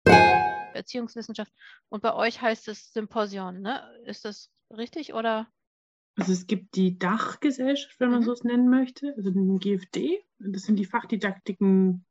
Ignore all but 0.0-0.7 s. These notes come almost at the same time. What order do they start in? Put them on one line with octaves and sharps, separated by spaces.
C5 F#5 G#5